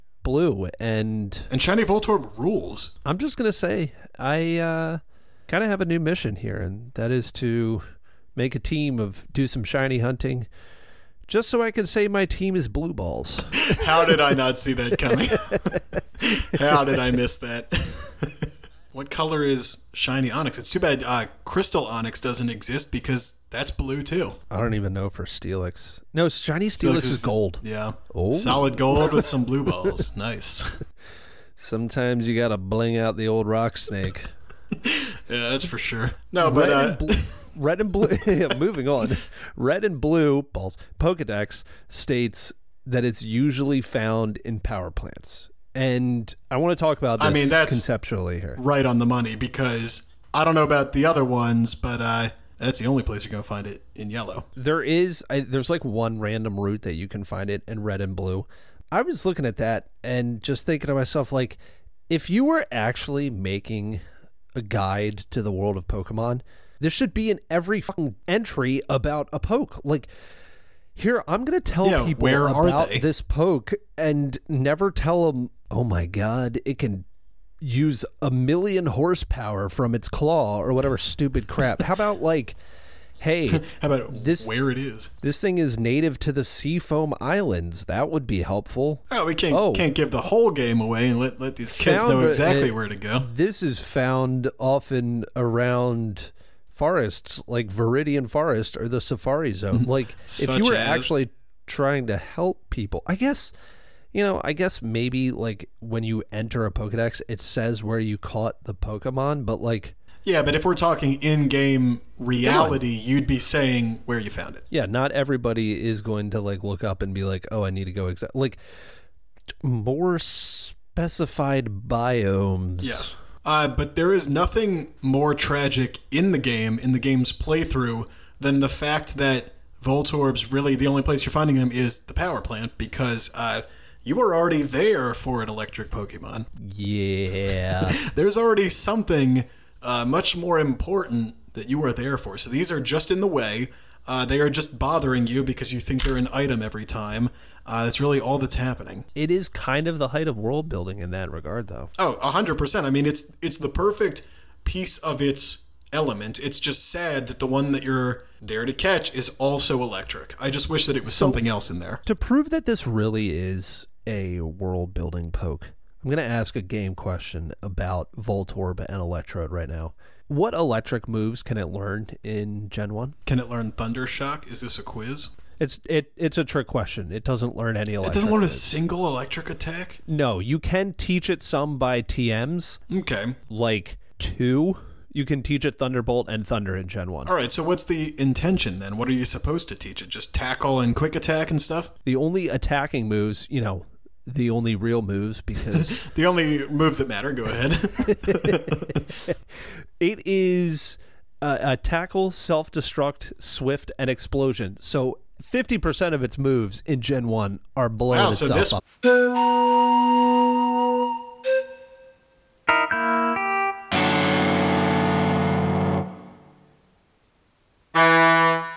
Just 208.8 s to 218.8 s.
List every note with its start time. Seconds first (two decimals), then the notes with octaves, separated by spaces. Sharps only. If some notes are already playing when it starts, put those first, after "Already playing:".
209.04 B3 B4
209.35 A#5
211.45 C5
212.69 D#4 E4 A#4
212.91 A#3 E4 G6
213.36 G4
213.93 F#2 D3
217.95 E3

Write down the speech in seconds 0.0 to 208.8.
blue, and and shiny Voltorb rules. I'm just gonna say I uh, kind of have a new mission here, and that is to make a team of do some shiny hunting, just so I can say my team is blue balls. How did I not see that coming? How did I miss that? what color is shiny onix? It's too bad uh, crystal onix doesn't exist because that's blue too. I don't even know for Steelix. No, shiny Steelix is gold. Yeah. Oh. Solid gold with some blue balls. Nice. Sometimes you gotta bling out the old rock snake. Yeah, that's for sure. No, but red, uh, and blue, red and blue. yeah, moving on. Red and blue balls. Pokedex states that it's usually found in power plants, and I want to talk about this I mean, that's- conceptually here. right on the money because I don't know about the other ones, but uh, that's the only place you're going to find it in yellow. There is I, there's like one random route that you can find it in red and blue. I was looking at that and just thinking to myself like if you were actually making a guide to the world of Pokemon, This should be in every fucking entry about a poke. Like here, I'm going to tell Yeah, people about this poke and never tell them, "Oh my god, it can use a million horsepower from its claw or whatever stupid crap." How about like Hey, How about This- where it is? this thing is native to the Seafoam Islands. That would be helpful. Oh, we can't Oh. can't give the whole game away and let, let these kids Found know exactly it- where to go. This is found often around forests like Viridian Forest or the Safari Zone. Mm-hmm. Like if you were as? actually trying to help people, I guess you know, I guess maybe like when you enter a Pokedex, it says where you caught the Pokemon, but like Yeah, but if we're talking in-game reality, you'd be saying where you found it. yeah, not everybody is going to like look up and be like, "Oh, I need to go exact." Like more specified biomes. Yes. Uh, but there is nothing more tragic in the game, in the game's playthrough, than the fact that Voltorb's really the only place you're finding them is the power plant because uh, you were already there for an electric Pokemon. Yeah. There's already something uh, much more important that you are there for. So these are just in the way. Uh, they are just bothering you because you think they're an item every time. Uh, that's really all that's happening. it is kind of the height of world building in that regard, though. Oh, hundred percent. I mean, it's it's the perfect piece of its element. It's just sad that the one that you're there to catch is also electric. I just wish that it was something else in there. To prove that this really is a world building poke, I'm going to ask a game question about Voltorb and Electrode right now. What electric moves can it learn in Gen 1? Can it learn Thunder Shock? Is this a quiz? It's it it's a trick question. It doesn't learn any electric. It doesn't learn a moves. single electric attack. No, you can teach it some by TMs, Okay. like 2. You can teach it Thunderbolt and Thunder in Gen 1. All right. So what's the intention then? What are you supposed to teach it? Just tackle and quick attack and stuff. The only attacking moves, you know, the only real moves because The only moves that matter. Go ahead. It is uh, a tackle, self destruct, swift, and explosion. So 50% of its moves in Gen 1 are blowing wow. So this up.